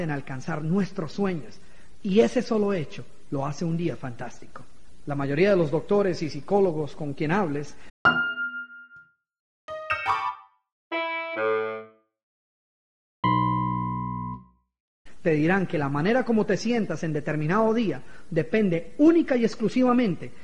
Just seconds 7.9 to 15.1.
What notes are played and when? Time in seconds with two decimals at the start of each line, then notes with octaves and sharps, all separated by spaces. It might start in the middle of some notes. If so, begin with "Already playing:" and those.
8.05 F6
9.68 D#5
9.90 D#6 F6 G6 A#6 C#7 E7
10.06 G5 A5 B5 C#6 D6
10.92 E4
11.35 A2
13.24 B1 B5 C6